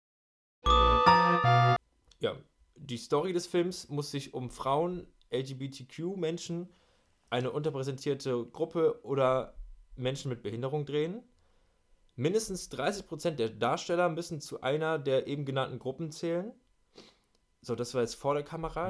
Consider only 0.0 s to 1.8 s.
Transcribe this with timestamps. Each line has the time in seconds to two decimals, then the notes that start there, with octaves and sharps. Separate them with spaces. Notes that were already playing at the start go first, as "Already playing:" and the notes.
0.66 A#1 B4 A5 D6 D#6
1.06 F3 A#5 D6 A6
1.44 B2 F5